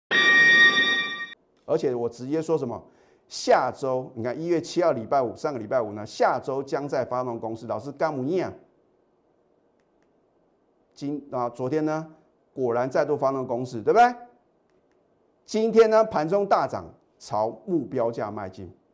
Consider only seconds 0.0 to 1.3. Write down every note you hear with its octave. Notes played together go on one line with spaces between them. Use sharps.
D6 A#6